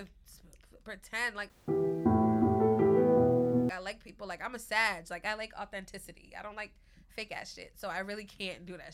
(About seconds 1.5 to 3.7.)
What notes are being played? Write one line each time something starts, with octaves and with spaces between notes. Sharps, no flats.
E3 G4
A2
A2 G4
A4
E3 G4
B3
B2
B2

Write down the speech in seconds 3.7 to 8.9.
I like people. Like, I'm a sage. Like, I like authenticity. I don't like fake ass shit. So I really can't do that